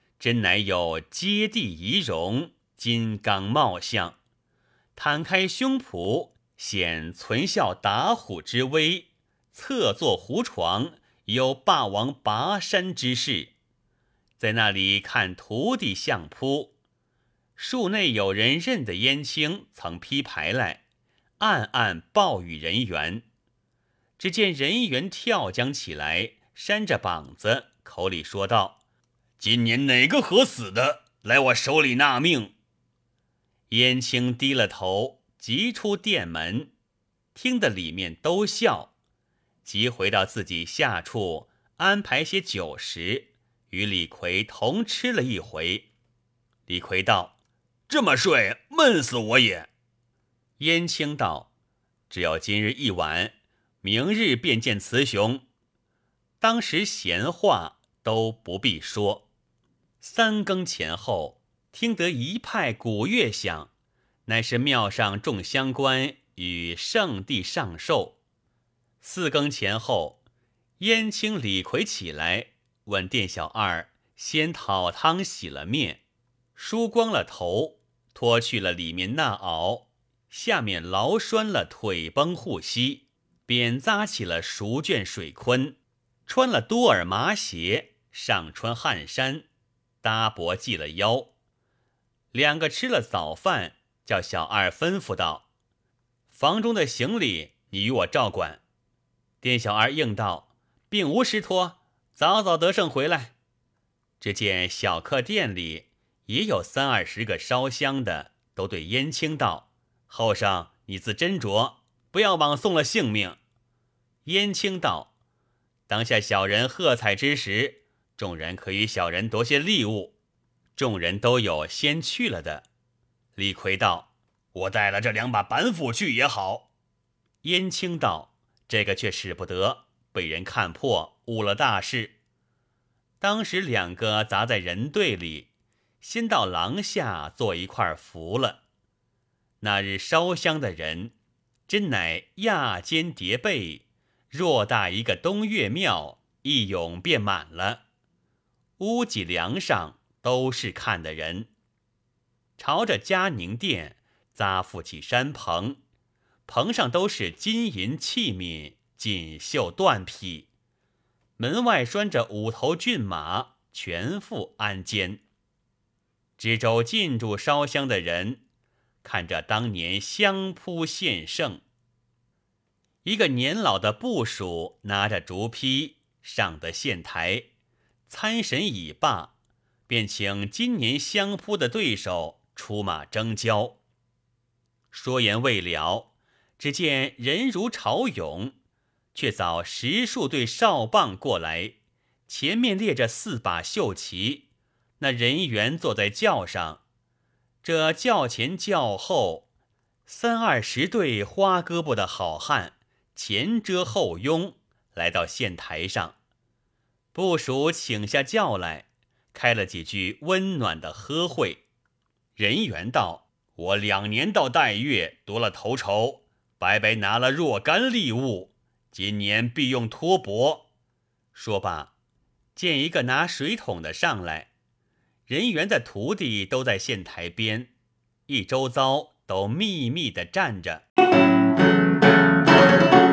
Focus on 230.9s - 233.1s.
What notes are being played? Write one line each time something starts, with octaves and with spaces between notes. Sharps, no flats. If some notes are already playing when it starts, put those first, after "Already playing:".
F#4
A2 F#3 C#4 E4
E2 C#3 F#3 A3
E2 C#3 F#3 A3
E2 C#3 F#3 A3 E4
C#4
C#4
E4
C#3 F#3 A3 F#4